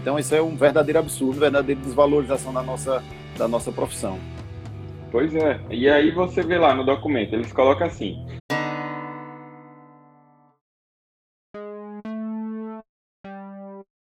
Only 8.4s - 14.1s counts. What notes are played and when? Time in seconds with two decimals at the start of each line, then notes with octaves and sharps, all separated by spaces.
8.50 D3 B3 D#4
11.54 G#3
12.05 A3
13.24 G3